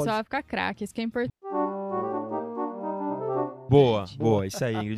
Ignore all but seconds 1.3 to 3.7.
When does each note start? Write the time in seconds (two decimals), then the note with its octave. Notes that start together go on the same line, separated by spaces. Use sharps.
1.44 G4
1.52 G3 D4 F#4
1.91 A2 F#4
2.02 G4
2.12 D4 F#4
2.31 A#3 D#4 G4
2.57 D4 F#4
2.70 G3
2.83 D#4
3.00 D4
3.09 C3 D#4
3.20 A4
3.28 G4
3.35 D4 F#4
3.48 C3